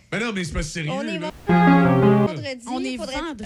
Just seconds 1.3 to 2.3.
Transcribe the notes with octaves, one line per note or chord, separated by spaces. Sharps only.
F3 G#4
C#4
C3 G4
G#3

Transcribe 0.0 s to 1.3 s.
Mais non, mais c'est pas sérieux. On est là.